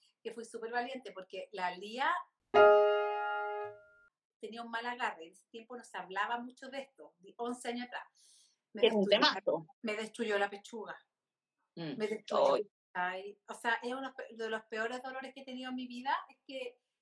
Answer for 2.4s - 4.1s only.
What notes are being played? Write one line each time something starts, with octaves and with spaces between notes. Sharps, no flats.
G#4 D#5 F5